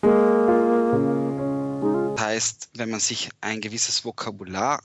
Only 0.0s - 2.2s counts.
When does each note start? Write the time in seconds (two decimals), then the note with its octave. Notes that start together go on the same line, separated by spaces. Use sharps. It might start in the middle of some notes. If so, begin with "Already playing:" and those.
0.03 G#3 A#3
0.48 F4
0.93 C#3
1.37 C#4
1.82 G#3 D#4
1.94 F4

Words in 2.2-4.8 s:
heißt, wenn man sich ein gewisses Vokabular